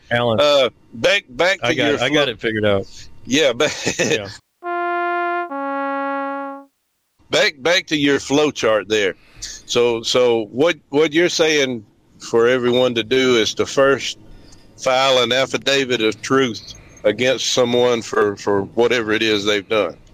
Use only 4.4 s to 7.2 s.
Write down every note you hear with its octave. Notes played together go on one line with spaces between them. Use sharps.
F4
C#4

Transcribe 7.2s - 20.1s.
back back to your flow chart there. So so what what you're saying for everyone to do is to first file an affidavit of truth against someone for for whatever it is they've done,